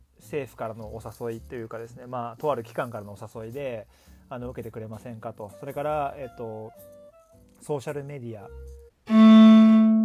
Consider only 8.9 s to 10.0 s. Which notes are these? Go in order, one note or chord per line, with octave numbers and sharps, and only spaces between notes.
A3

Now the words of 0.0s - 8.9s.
政府からのお誘いというかですね、まあ、とある機関からのお誘いであの受けてくれませんかと。それから、えっと、ソーシャルメディア、